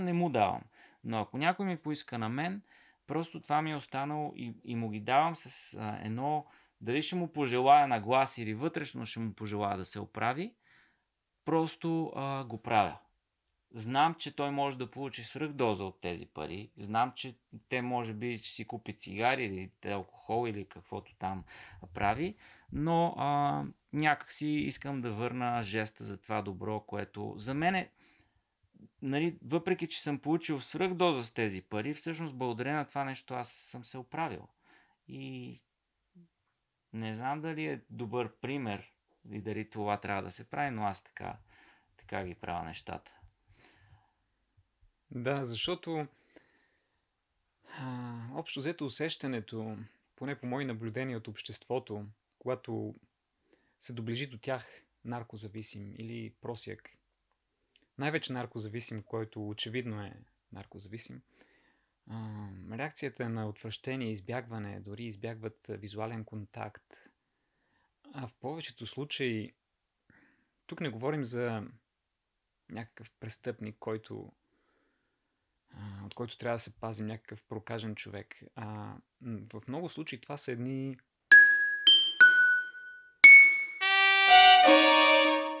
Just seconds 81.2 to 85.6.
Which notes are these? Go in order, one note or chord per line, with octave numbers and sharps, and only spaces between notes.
G#6
G7
F#6
C#7
G4
F#5
D#4 C#5 D5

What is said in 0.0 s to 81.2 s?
не му давам. Но ако някой ми поиска на мен, просто това ми е останало и, и му ги давам с а, едно, дали ще му пожелая на глас или вътрешно ще му пожелая да се оправи, просто а, го правя. Знам, че той може да получи свръхдоза от тези пари. Знам, че те може би ще си купи цигари или алкохол или каквото там прави, но а, някак си искам да върна жеста за това добро, което за мен е, нали, въпреки че съм получил свръхдоза с тези пари, всъщност благодарение на това нещо аз съм се оправил. И не знам дали е добър пример и дали това трябва да се прави, но аз така, така ги правя нещата. Да, защото а, общо взето усещането, поне по мои наблюдения от обществото, когато се доближи до тях наркозависим или просяк, най-вече наркозависим, който очевидно е наркозависим, а, реакцията на отвращение, избягване, дори избягват визуален контакт. А в повечето случаи, тук не говорим за някакъв престъпник, който от който трябва да се пази някакъв прокажен човек. А, в много случаи това са едни